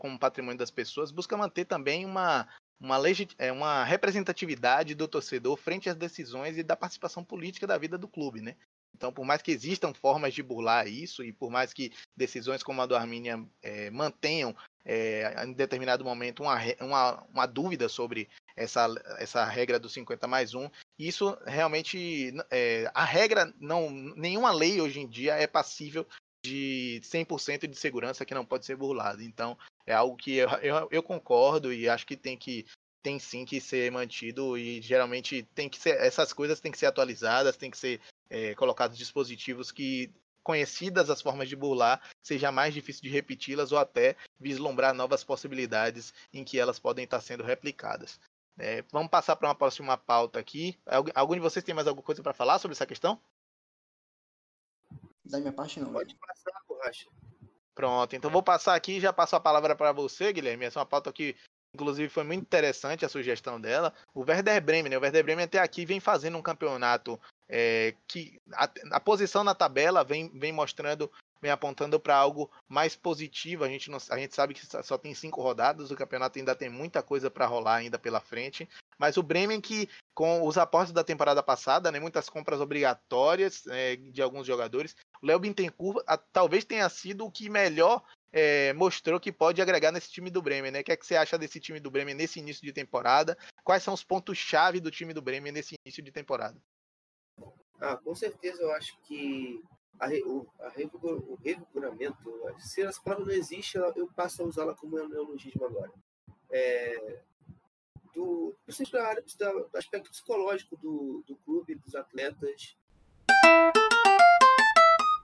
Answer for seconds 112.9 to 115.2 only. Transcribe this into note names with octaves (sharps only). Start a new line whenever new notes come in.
G5
E4
A4
A#4
G4
F5
C5
A5
E5
D#6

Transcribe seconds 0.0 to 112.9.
como patrimônio das pessoas, busca manter também uma, uma, é, uma representatividade do torcedor frente às decisões e da participação política da vida do clube, né? Então, por mais que existam formas de burlar isso, e por mais que decisões como a do Armínia é, mantenham é, em determinado momento uma, uma, uma dúvida sobre essa, essa regra do 50 mais 1, isso realmente é, a regra não nenhuma lei hoje em dia é passível de 100% de segurança que não pode ser burlado. Então, é algo que eu, eu, eu, concordo e acho que tem que tem sim que ser mantido e geralmente tem que ser essas coisas têm que ser atualizadas, tem que ser é, colocados dispositivos que conhecidas as formas de burlar, seja mais difícil de repeti-las ou até vislumbrar novas possibilidades em que elas podem estar sendo replicadas. É, vamos passar para uma próxima pauta aqui. Algum de vocês tem mais alguma coisa para falar sobre essa questão? Da minha parte, não. Pode passar, borracha. Pronto, então vou passar aqui e já passo a palavra para você, Guilherme. Essa é uma pauta que, inclusive, foi muito interessante a sugestão dela. O Werder Bremen, né? O Werder Bremen até aqui vem fazendo um campeonato é, que a, a, posição na tabela vem, vem mostrando vem apontando para algo mais positivo. A gente, não, a gente sabe que só tem cinco rodadas, o campeonato ainda tem muita coisa para rolar ainda pela frente. Mas o Bremen que com os aportes da temporada passada, né, muitas compras obrigatórias é, de alguns jogadores, o Léo Bittencourt a, talvez tenha sido o que melhor é, mostrou que pode agregar nesse time do Bremen, né? O que, é que você acha desse time do Bremen nesse início de temporada? Quais são os pontos-chave do time do Bremen nesse início de temporada? Ah, com certeza eu acho que a, o, a o revigoramento, se essa palavra não existe, eu passo a usá-la como neologismo agora. É, do, do, do aspecto psicológico do, do clube, dos atletas,